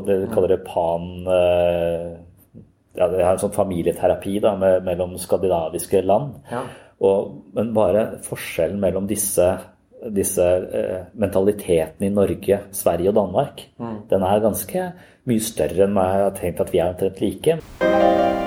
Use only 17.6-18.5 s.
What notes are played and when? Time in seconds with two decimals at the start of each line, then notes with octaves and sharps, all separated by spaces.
17.81 A2 G3 C4 C5 D#5
17.93 G5
18.00 D5 F5
18.19 D5 F5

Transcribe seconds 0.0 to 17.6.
Det de kaller det pan... Eh, ja, det er en sånn familieterapi da, med, mellom skandinaviske land. Ja. Og, men bare forskjellen mellom disse disse eh, mentalitetene i Norge, Sverige og Danmark, mm. den er ganske mye større enn jeg har tenkt at vi er omtrent like.